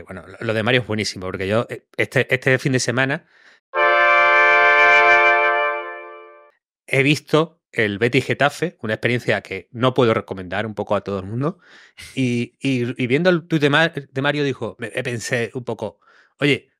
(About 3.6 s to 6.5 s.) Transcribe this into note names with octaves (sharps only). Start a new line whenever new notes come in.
F4 A4 C5 D5